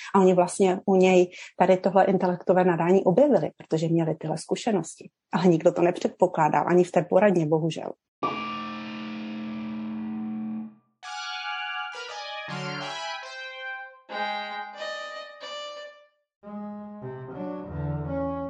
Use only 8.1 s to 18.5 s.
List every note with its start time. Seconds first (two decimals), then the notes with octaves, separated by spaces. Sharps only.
8.23 A3 D#4 D6
11.03 F#5 G#5 D6 F6 F#6
11.92 A#4 B4 B5 F6
12.08 D5 D#5 G#5
12.48 D3 F#3 C6 F6 D7
12.80 E5 G5 G#5 B5 F#6
13.23 C5 G5
14.09 G#3 G5
14.74 D5 D#5
15.41 D5
16.44 G#3
17.01 C3
17.33 F#3 D4
17.66 E2 D3
18.09 C#4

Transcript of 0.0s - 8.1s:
A oni vlastně u něj tady tohle intelektové nadání objevili, protože měli tyhle zkušenosti. Ale nikdo to nepředpokládal, ani v té poradně, bohužel.